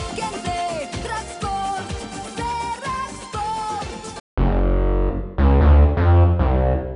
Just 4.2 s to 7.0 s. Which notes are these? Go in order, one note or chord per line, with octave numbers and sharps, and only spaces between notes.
F#1
C#2
D2
F2
C2